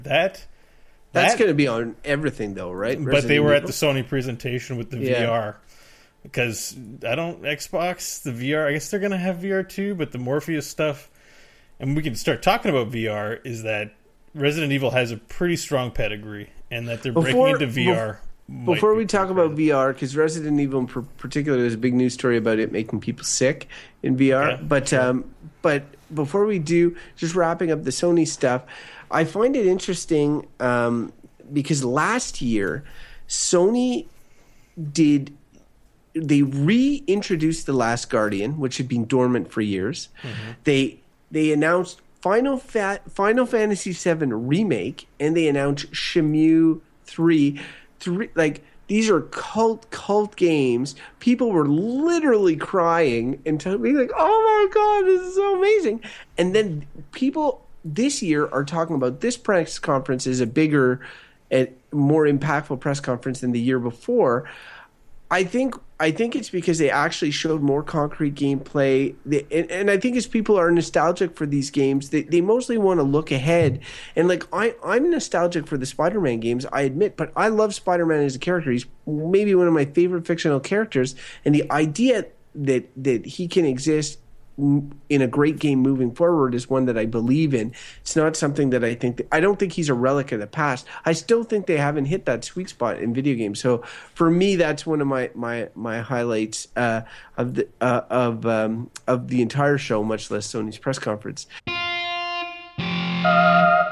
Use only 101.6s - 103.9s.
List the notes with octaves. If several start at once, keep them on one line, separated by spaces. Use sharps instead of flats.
F4
F3 G4
D#5 F5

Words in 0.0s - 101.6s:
That That's that- going to be on everything, though, right? but they Resident were at the Sony presentation with the Yeah. VR because I don't Xbox the VR. I guess they're gonna have VR too, but the Morpheus stuff, and we can start talking about VR. Is that Resident Evil has a pretty strong pedigree, and that they're Before- breaking into VR. might Before we talk about VR, because Resident Evil in par- particular, there's a big news story about it making people sick in VR. Yeah, but um, but before we do, just wrapping up the Sony stuff, I find it interesting um, because last year Sony did they reintroduced the Last Guardian, which had been dormant for years. They they announced Final Fa- Final Fantasy VII remake, and they announced Shenmue three, three like these are cult cult games. People were literally crying and being like, "Oh my god, this is so amazing!" And then people this year are talking about this press conference is a bigger and more impactful press conference than the year before. I think I think it's because they actually showed more concrete gameplay, they, and, and, I think as people are nostalgic for these games, they, they mostly want to look ahead. And like I, I'm nostalgic for the Spider-Man games, I admit, but I love Spider-Man as a character. He's maybe one of my favorite fictional characters, and the idea that that he can exist in a great game moving forward is one that I believe in. It's not something that I think that, I don't think he's a relic of the past. I still think they haven't hit that sweet spot in video games. So for me, that's one of my my my highlights uh, of the uh, of um, of the entire show, much less Sony's press conference.